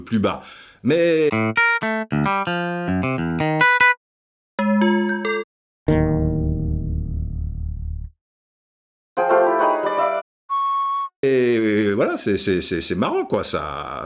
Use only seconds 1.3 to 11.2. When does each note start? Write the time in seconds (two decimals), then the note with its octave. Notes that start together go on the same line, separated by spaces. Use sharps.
1.32 A2
1.57 A#4
1.83 A3
2.12 D2
2.26 G3
2.47 F3
2.88 F#2
3.03 C3
3.18 E2
3.40 D#3
3.61 B4
3.81 B4
4.59 G#3
4.81 F4
5.09 G6
5.25 A4
5.88 D1 D#2 D#3
9.17 F3 F4 G#4 G5
9.29 A3 F4 G4
9.46 E4
9.59 D#4 G#4 B4 C#5
9.83 G3 D5
9.97 D5 E5 F5 D6
10.50 C#6